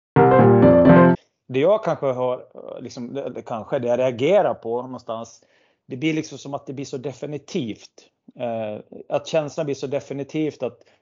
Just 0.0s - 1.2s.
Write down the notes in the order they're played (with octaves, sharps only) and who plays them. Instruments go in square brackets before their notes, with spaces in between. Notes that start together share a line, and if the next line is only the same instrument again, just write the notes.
[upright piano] C2 A#4
C5
A#2 G3
F2 D5
D5
C3 F3 D5
C5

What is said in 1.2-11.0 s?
Det jag kanske har, liksom, kanske det jag reagerar på någonstans. Det blir liksom som att det blir så definitivt. Eh, att känslan blir så definitivt att